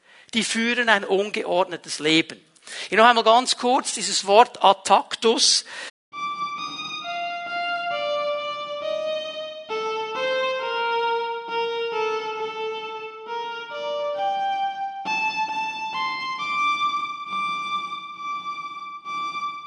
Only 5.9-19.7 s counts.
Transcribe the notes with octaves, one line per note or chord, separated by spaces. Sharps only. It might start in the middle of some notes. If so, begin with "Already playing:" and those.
D6
D#6
F5
F5
D5
D5
D#5
A4
C5
A#4
A#4
A4
A4
A#4
D5
G5
A5
A5
C6
D6
D6
D6
D6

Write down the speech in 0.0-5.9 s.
die führen ein ungeordnetes Leben. Hier noch einmal ganz kurz, dieses Wort Ataktus,